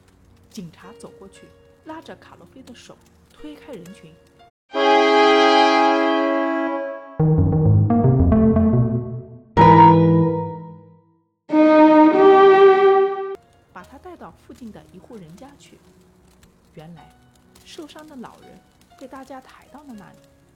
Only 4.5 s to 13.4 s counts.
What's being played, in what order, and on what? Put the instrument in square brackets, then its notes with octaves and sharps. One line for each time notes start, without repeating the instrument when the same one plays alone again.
[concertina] C#4 E4 [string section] G#4 G5
[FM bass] D#3
F#2
D#3
G#2
A#3
C3
F2
A3
A3
B2
[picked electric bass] G#2 E3 [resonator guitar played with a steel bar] A#4 B4
[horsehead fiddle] D#4
G4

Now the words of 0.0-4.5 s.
警察走过去，拉着卡洛菲的手，推开人群，